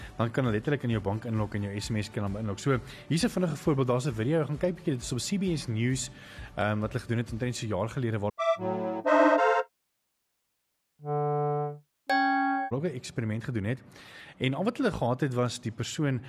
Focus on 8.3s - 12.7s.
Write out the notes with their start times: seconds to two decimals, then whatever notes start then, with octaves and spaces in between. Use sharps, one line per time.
8.39 E5 D6
8.59 A2 F#3
9.06 D4 D#4 C5 D#5 E5
9.37 A4 C5 F5 A#5
11.02 D3
12.10 C#4 C#5 G5 G#6